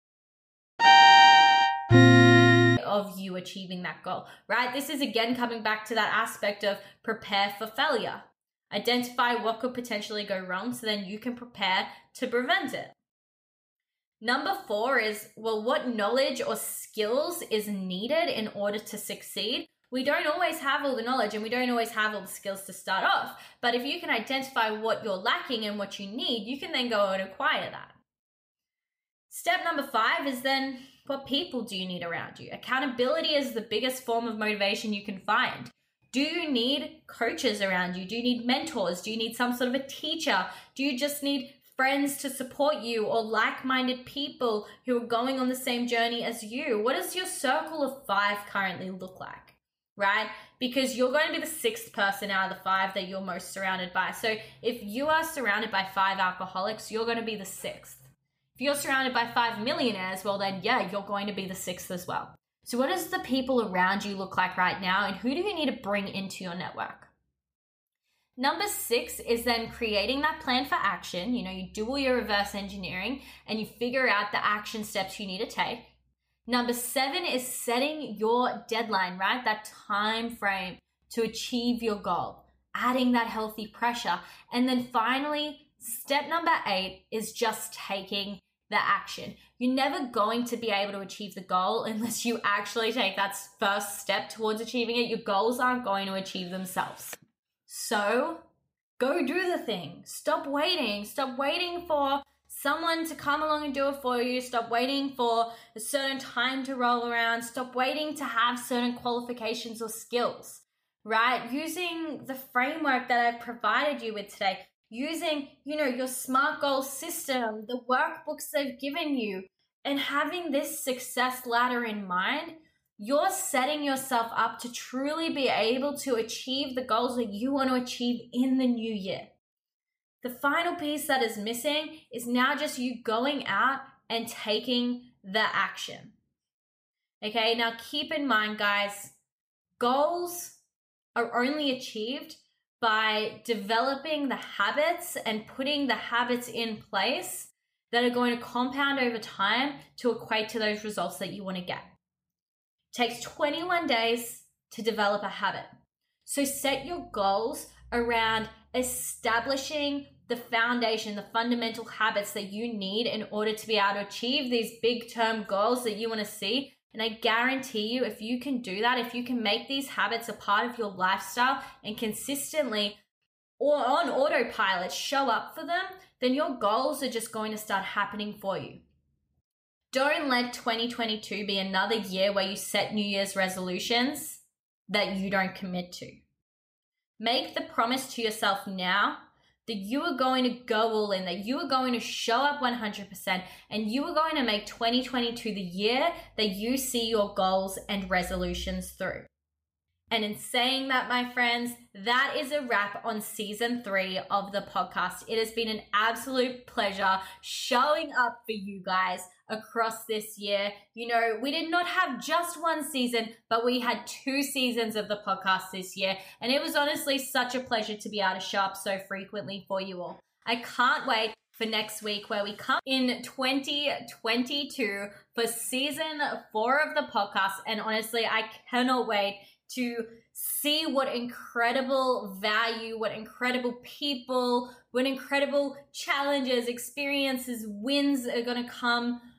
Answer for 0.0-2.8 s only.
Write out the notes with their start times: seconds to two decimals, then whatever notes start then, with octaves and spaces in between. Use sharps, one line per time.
0.80 G5 A#5
1.91 A#2 C4 F4 A#6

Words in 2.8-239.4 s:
of you achieving that goal, right? This is again coming back to that aspect of prepare for failure. Identify what could potentially go wrong so then you can prepare to prevent it. Number four is, well, what knowledge or skills is needed in order to succeed? We don't always have all the knowledge and we don't always have all the skills to start off. But if you can identify what you're lacking and what you need, you can then go and acquire that. Step number five is then what people do you need around you? Accountability is the biggest form of motivation you can find. Do you need coaches around you? Do you need mentors? Do you need some sort of a teacher? Do you just need friends to support you or like minded people who are going on the same journey as you? What does your circle of five currently look like? Right? Because you're going to be the sixth person out of the five that you're most surrounded by. So if you are surrounded by five alcoholics, you're going to be the sixth. If you're surrounded by five millionaires, well, then yeah, you're going to be the sixth as well. So what does the people around you look like right now? And who do you need to bring into your network? Number six is then creating that plan for action. You know, you do all your reverse engineering and you figure out the action steps you need to take. Number seven is setting your deadline, right? That time frame to achieve your goal, adding that healthy pressure. And then finally, Step number eight is just taking the action. You're never going to be able to achieve the goal unless you actually take that first step towards achieving it. Your goals aren't going to achieve themselves. So go do the thing. Stop waiting. Stop waiting for someone to come along and do it for you. Stop waiting for a certain time to roll around. Stop waiting to have certain qualifications or skills, right? Using the framework that I've provided you with today, using, you know, your SMART goal system, the workbooks they've given you, and having this success ladder in mind, you're setting yourself up to truly be able to achieve the goals that you want to achieve in the new year. The final piece that is missing is now just you going out and taking the action. Okay, now keep in mind, guys, goals are only achieved by developing the habits and putting the habits in place that are going to compound over time to equate to those results that you want to get. It takes 21 days to develop a habit. So set your goals around establishing the foundation, the fundamental habits that you need in order to be able to achieve these big term goals that you want to see and I guarantee you, if you can do that, if you can make these habits a part of your lifestyle and consistently or on autopilot show up for them, then your goals are just going to start happening for you. Don't let 2022 be another year where you set New Year's resolutions that you don't commit to. Make the promise to yourself now that you are going to go all in, that you are going to show up 100%, and you are going to make 2022 the year that you see your goals and resolutions through. And in saying that, my friends, that is a wrap on season three of the podcast. It has been an absolute pleasure showing up for you guys across this year. You know, we did not have just one season, but we had two seasons of the podcast this year. And it was honestly such a pleasure to be able to show up so frequently for you all. I can't wait for next week where we come in 2022 for season four of the podcast. And honestly, I cannot wait to see what incredible value, what incredible people, what incredible challenges, experiences, wins are going to come